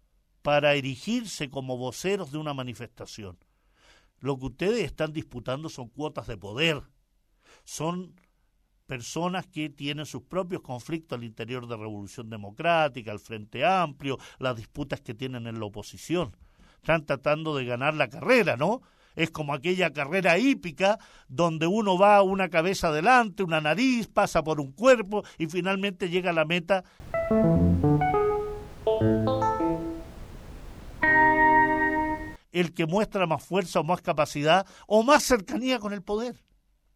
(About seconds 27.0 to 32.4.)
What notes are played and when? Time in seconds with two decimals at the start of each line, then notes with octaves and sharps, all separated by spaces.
27.14 E5
27.31 A3
27.44 E3
27.56 F2
27.83 D3
28.01 F#5
28.14 G#4
28.87 A3
29.01 A2
29.27 C4
29.42 A4
29.60 E3
31.03 C3 D#4 G4 A#5